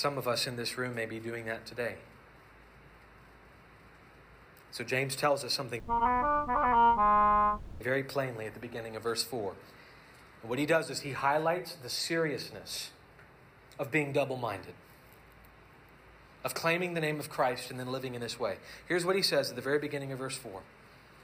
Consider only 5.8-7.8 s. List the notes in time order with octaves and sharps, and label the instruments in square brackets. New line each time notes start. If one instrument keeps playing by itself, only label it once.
[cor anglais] A#3
A#3
B3
D4
B3
D4
B3
A#3
G#3